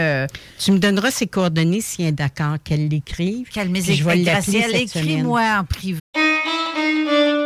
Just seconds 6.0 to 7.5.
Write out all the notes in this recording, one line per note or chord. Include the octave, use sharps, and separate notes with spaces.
D#4
E4
D#4
D4